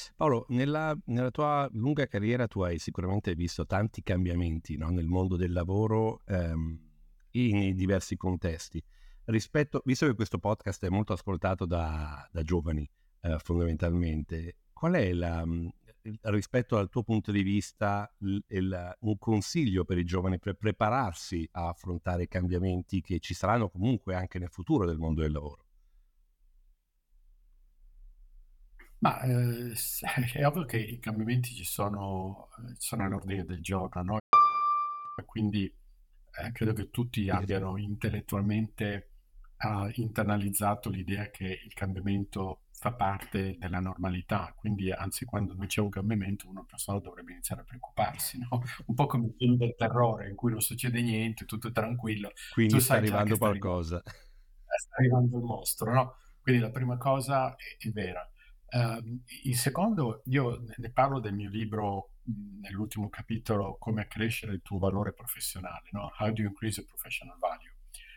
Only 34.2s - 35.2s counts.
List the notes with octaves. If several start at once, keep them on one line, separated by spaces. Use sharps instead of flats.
D6